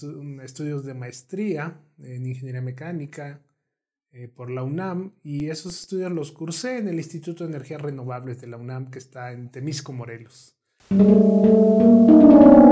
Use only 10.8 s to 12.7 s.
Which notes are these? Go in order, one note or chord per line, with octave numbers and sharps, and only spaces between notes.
G3
G#3
A3
A3
A#3
D#4
D4
C#4
C4
B3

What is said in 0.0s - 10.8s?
un estudios de maestría en ingeniería mecánica eh, por la UNAM y esos estudios los cursé en el Instituto de Energías Renovables de la UNAM que está en Temisco, Morelos.